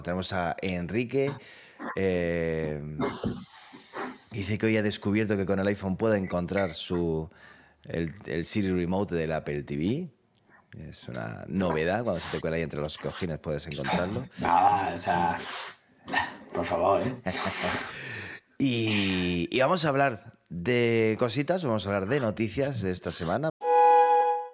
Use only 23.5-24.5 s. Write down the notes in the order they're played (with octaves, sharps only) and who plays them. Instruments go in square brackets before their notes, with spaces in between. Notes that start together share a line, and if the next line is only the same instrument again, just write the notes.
[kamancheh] B4 G#5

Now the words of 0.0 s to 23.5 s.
Tenemos a Enrique. eh, Dice que hoy ha descubierto que con el iPhone puede encontrar su el, el Siri Remote del Apple TV. Es una novedad, cuando se te cuela ahí entre los cojines puedes encontrarlo. Nada, o sea. Por favor, ¿eh? Y, y vamos a hablar de cositas, vamos a hablar de noticias de esta semana,